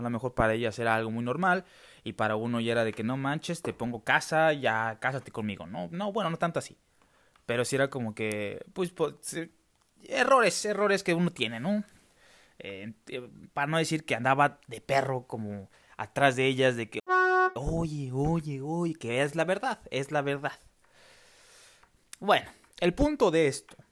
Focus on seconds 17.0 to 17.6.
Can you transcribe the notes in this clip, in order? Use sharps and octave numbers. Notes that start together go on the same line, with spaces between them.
F#4